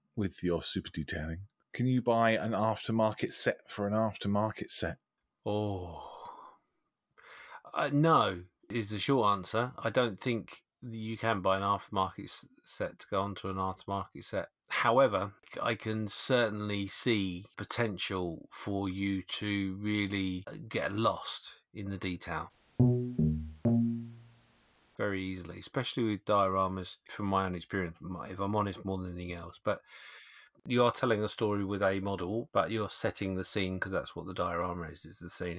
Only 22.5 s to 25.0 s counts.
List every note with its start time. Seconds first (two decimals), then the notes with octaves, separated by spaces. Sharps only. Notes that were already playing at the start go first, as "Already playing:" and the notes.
22.80 B2
23.19 D#2
23.65 A#2